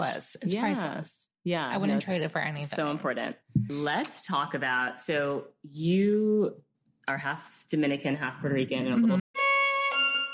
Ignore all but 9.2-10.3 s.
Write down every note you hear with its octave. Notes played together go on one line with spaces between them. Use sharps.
C#5
F6